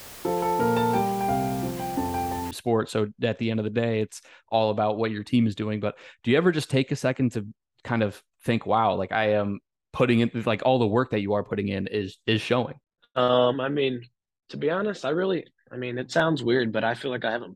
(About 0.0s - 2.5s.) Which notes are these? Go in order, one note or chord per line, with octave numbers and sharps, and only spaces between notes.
F3 A4
A4
A#2 A#4
A5
G3 G5
G5
C2 F5
F3
G5
F2 A5
G5
A5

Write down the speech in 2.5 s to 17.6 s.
sport. So at the end of the day, it's all about what your team is doing. But do you ever just take a second to kind of think, wow, like I am putting in like all the work that you are putting in is is showing um i mean to be honest i really i mean it sounds weird but i feel like i haven't